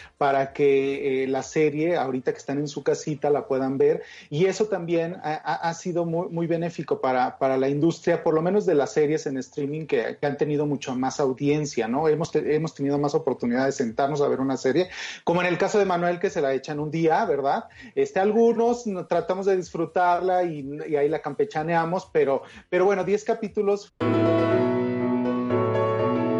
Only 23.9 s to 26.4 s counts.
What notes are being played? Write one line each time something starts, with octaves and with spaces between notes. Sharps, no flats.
A2 F#3 B3 E4
B3 E4
F#4 B4
B4 E5
B2 F#3
B2 F#3
F#4 B4
A2 F#3 A4 C#5
A4 C#5
B2 F#3 A4 C#5
E4 A4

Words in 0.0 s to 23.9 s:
para que eh, la serie, ahorita que están en su casita, la puedan ver y eso también ha, ha sido muy, muy benéfico para, para, la industria, por lo menos de las series en streaming que, que han tenido mucho más audiencia, ¿no? Hemos, hemos tenido más oportunidad de sentarnos a ver una serie, como en el caso de Manuel que se la echan un día, ¿verdad? Este, algunos tratamos de disfrutarla y, y ahí la campechaneamos, pero, pero bueno, 10 capítulos